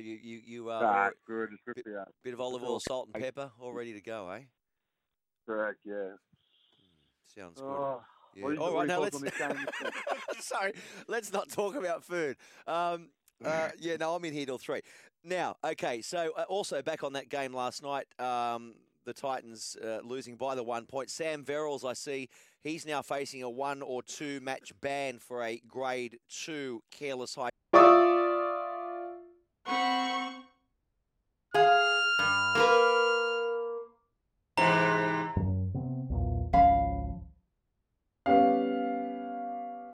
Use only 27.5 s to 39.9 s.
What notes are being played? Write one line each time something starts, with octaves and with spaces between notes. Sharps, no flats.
F4 D5 E5 C#6 D#6 E6
C4 F#5 B5 C#6
G#4 F5 F6
G2
A#3 A#4 B4
G#2 C3 E3 A#5
F#2
C3 B3 C4
B1 E2 A#2
G#1 C#2 F3 C#4 F5 B5
G3 B3 C#4 G4 F5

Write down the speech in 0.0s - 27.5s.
You you you are uh, good. It's good bit, bit of olive oil, salt and pepper, all ready to go, eh? Correct. Yeah. Hmm, sounds good. Oh. Yeah. All right, now let's. Sorry, let's not talk about food. Um, uh, yeah, no, I'm in here till three. Now, okay, so uh, also back on that game last night, um, the Titans uh, losing by the one point. Sam Verrills, I see, he's now facing a one or two match ban for a grade two careless high